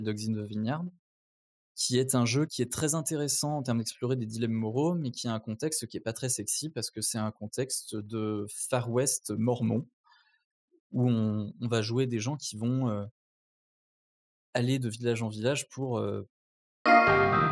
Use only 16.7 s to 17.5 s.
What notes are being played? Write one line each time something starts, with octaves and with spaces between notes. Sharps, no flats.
A#3 D4 F4 D#5 F5 C#6 F6 D#7
G1 C3 G4 G5
A1 A#2 D#3 D#6 E6 G6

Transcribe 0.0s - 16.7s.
Dogs in the Vineyard, qui est un jeu qui est très intéressant en termes d'explorer des dilemmes moraux, mais qui a un contexte qui est pas très sexy parce que c'est un contexte de Far West mormon où on, va jouer des gens qui vont euh, aller de village en village pour euh,